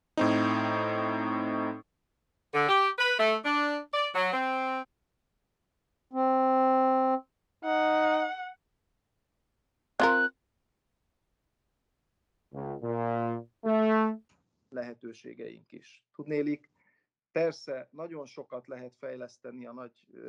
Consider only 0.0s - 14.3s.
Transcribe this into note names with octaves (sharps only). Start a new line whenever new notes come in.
A2 C4 D#4
D3
G4
B4
A3
D4
D5
F#3
C4
C4
D#4 F#5
C4 F4 A#4 F#6
C#2
A#2
A3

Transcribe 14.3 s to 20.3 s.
lehetőségeink is. Tudnélik, persze nagyon sokat lehet fejleszteni a nagy